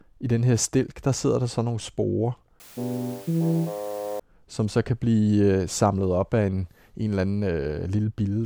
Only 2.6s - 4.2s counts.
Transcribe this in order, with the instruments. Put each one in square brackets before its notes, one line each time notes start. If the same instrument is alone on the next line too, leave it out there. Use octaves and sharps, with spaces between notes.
[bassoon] G2 [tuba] B2
[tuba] E3
[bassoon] G2
G2
G#2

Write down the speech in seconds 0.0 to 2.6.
i den her stilk, der sidder der så nogle sporer,